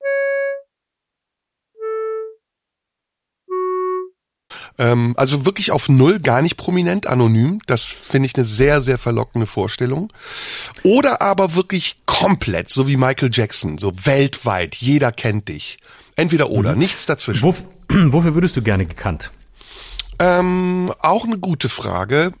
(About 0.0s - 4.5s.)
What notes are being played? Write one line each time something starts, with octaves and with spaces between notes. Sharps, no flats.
C#5
A4
F#4